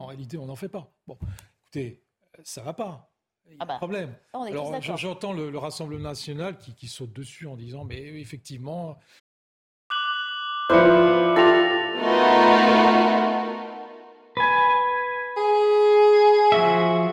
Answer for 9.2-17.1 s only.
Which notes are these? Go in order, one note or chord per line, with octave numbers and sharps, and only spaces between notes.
D6 F#6 F#7
F3 E4 B4 C5 D5 F#6 C#7
F4 G4 A4 A6 A#6 F7
A3 B3 D#4 F4 F#4 A#4
B4 G#5
G#4
F3 F#4 E5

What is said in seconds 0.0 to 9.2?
En réalité, on n'en fait pas. Bon, écoutez, ça va pas. Il y a ah bah, problème. Alors j'entends le, Rassemblement national qui, qui, saute dessus en disant mais effectivement,